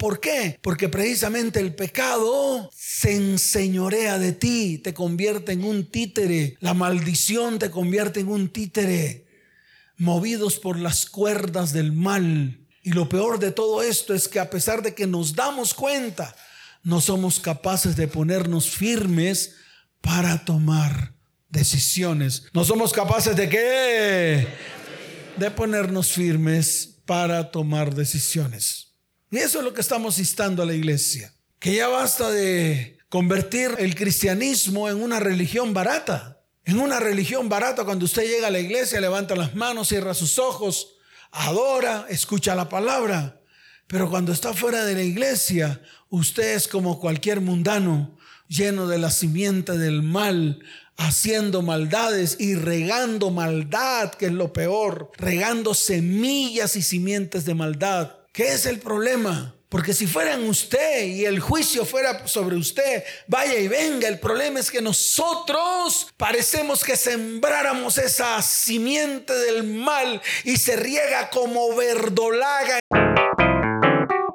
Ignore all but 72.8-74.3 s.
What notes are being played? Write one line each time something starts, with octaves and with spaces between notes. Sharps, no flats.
C#2 G#2 D#3 F3 G#3 A3
G4 B4 C#5 D#5 E5 A5
C2 F3 E4 F4 D#5
A2
D3 E3 F#3 C4 C#4
F#4 G4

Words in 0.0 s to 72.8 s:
¿Por qué? Porque precisamente el pecado se enseñorea de ti, te convierte en un títere. La maldición te convierte en un títere, movidos por las cuerdas del mal. Y lo peor de todo esto es que a pesar de que nos damos cuenta, no somos capaces de ponernos firmes para tomar decisiones. No somos capaces de qué? De ponernos firmes para tomar decisiones. Y eso es lo que estamos instando a la iglesia. Que ya basta de convertir el cristianismo en una religión barata. En una religión barata cuando usted llega a la iglesia, levanta las manos, cierra sus ojos, adora, escucha la palabra. Pero cuando está fuera de la iglesia, usted es como cualquier mundano, lleno de la simiente del mal, haciendo maldades y regando maldad, que es lo peor, regando semillas y simientes de maldad. ¿Qué es el problema? Porque si fueran usted y el juicio fuera sobre usted, vaya y venga, el problema es que nosotros parecemos que sembráramos esa simiente del mal y se riega como verdolaga